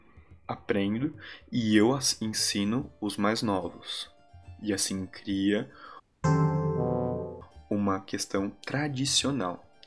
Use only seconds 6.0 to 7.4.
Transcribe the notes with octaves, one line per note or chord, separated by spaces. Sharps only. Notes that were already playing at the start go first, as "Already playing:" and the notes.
F2 D3 D#3 F#3 C#4 G4 A4 C5
B2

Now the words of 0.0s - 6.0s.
aprendo e eu ensino os mais novos. E assim cria